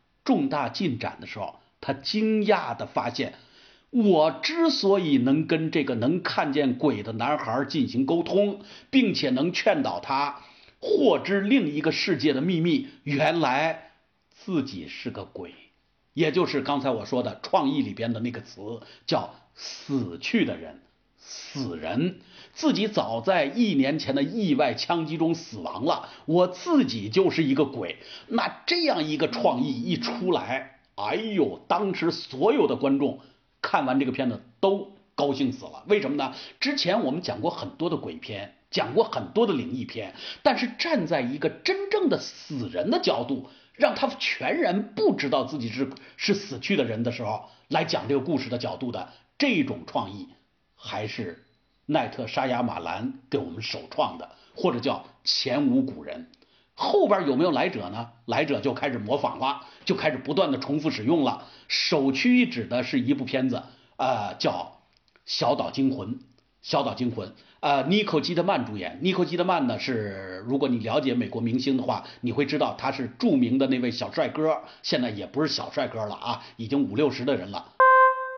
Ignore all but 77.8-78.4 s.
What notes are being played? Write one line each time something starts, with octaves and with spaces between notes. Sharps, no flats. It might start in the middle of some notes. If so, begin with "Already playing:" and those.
Already playing: C5